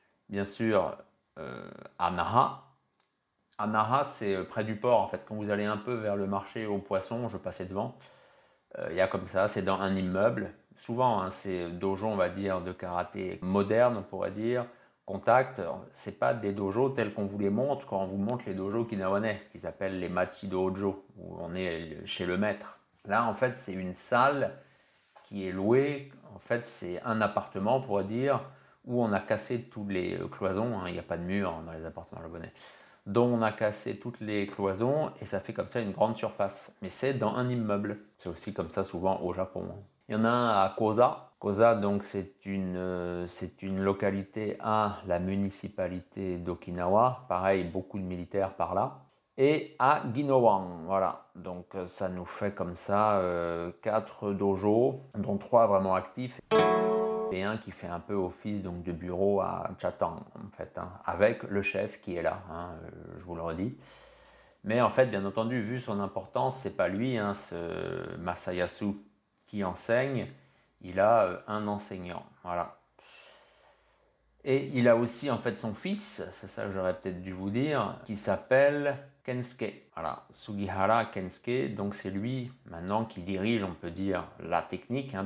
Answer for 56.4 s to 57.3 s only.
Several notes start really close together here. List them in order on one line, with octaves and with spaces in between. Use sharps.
A3 E4 F#3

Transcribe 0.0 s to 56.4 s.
bien sûr euh, Anaha. Anaha, c'est euh, près du port en fait. Quand vous allez un peu vers le marché aux poissons, je passais devant. Euh, il y a comme ça, c'est dans un immeuble. Souvent, hein, c'est dojo, on va dire, de karaté moderne, on pourrait dire, contact. C'est pas des dojos tels qu'on vous les montre quand on vous montre les dojos kinawanais, ce qui s'appelle les machi dojo, où on est chez le maître. Là, en fait, c'est une salle qui est louée. En fait, c'est un appartement, on pourrait dire, où on a cassé tous les cloisons. Hein. Il n'y a pas de mur dans les appartements japonais dont on a cassé toutes les cloisons et ça fait comme ça une grande surface. Mais c'est dans un immeuble. C'est aussi comme ça souvent au Japon. Il y en a un à Koza. Koza, donc, c'est une, euh, une localité à la municipalité d'Okinawa. Pareil, beaucoup de militaires par là et à Ginowan. Voilà, donc euh, ça nous fait comme ça euh, quatre dojos, dont trois vraiment actifs